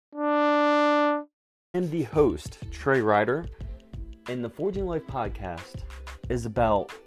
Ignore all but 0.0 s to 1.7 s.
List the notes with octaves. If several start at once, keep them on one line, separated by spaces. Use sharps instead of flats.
D4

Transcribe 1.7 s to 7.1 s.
am the host, Trey Ryder, and the Forging Life podcast is about